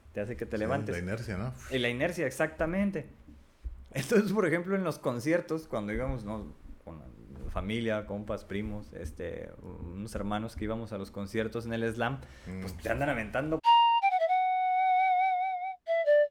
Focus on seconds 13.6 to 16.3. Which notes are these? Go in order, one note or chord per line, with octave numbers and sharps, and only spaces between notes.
A#5
G5
F#5
E5
F#5
E5
D5